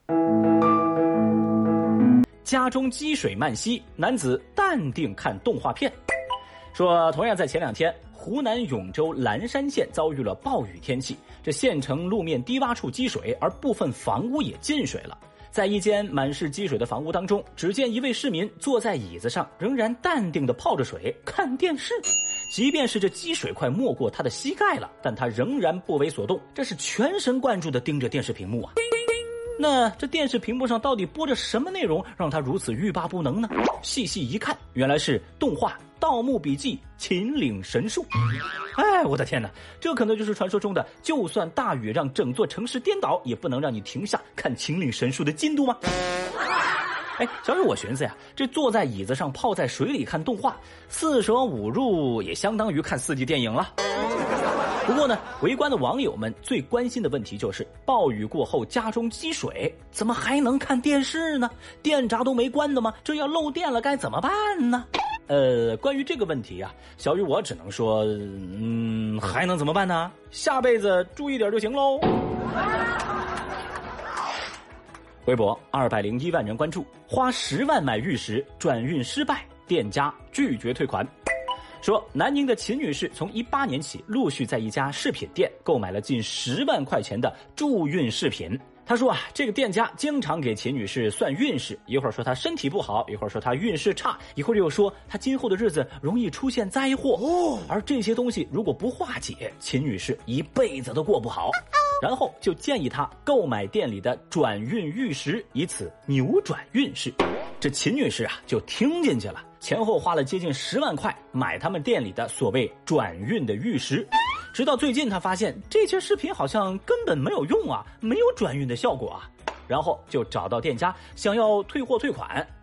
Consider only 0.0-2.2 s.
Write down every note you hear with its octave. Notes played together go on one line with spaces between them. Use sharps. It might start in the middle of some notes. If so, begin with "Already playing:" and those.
E3
A2
E3
E3 D6
E3
E3
A2
E3
A2
E3
A2
B2